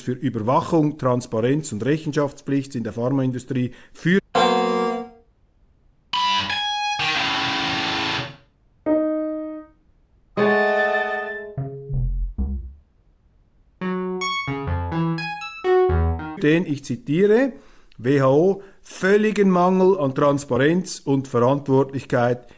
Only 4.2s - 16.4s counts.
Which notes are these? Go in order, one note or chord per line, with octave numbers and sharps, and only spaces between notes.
F#3 A#3 B3 C5 F5 F#5
G2 B5
G#5
D#3
A2 C#3
D#4
G#3 A3 C#5 D#5 F#5 A6
C#3
F1
C#2
F#3
C#6
C#3
F2
E3
G#5
E6
F#4
E2
D#3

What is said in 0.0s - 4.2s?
für Überwachung, Transparenz und Rechenschaftspflicht in der Pharmaindustrie, für